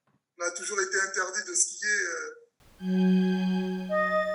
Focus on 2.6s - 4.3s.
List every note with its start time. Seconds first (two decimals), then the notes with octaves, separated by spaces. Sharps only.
2.76 F#3 G#5 G6
3.90 D#5 A6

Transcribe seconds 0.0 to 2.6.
on a toujours été interdit de skier euh,